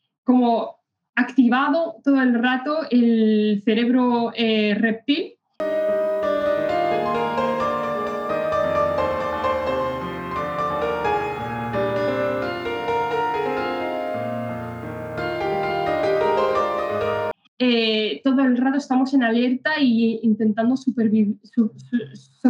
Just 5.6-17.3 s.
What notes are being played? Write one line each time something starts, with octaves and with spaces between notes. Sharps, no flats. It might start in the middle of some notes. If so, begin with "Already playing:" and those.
Already playing: G3 D4 D#4 D#5
G3
G3 D4 D5
D5
D#4 D#5
D#3
F4 F5
A#3 G#4 G#5
C6
A#4 A#5
A#3
C5 C6
D3 D5 D6
D5 D6
G#3
D5 D6
D#3 D#5 D#6
D5 D6
F2
D5 D6
D#2 C5 C6
D5 D6
D#2
C5 C6
C3 C5 C6
F3
C6
D3 D5 D6
D5 D6
D#2
A#4 A#5
C2 G#4 G#5
A#2
G3 D4 D5
D4 D5
C4
F4 F5
A#4 A#5
D3
A#4 A#5
D3 A#4 A#5
G#4 G#5
C4
F4 F5
D#4
A#2
F2
D#3
D#3 F4 F5
G4 G5
G3
F4 F5
D4 D#4 D#5
G4 G5
G#3 A#4 A#5
C5 C6
F4 D5 D6
D#5 D#6
G#2
A#4 A#5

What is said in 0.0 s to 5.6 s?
como activado todo el rato el cerebro eh, reptil.